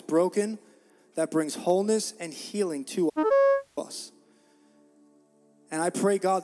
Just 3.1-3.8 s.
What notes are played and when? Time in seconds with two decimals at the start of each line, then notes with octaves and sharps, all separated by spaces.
3.17 D#4
3.24 A4
3.31 C#5